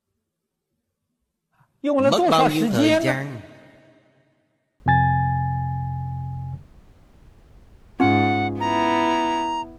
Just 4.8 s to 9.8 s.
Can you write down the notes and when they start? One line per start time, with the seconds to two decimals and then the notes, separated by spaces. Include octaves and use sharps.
4.86 F2 C3 G#5 A6
8.00 G#2 C#4 F4 F#5
8.60 B3 E4 A#5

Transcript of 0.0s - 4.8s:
Mất bao nhiêu thời gian?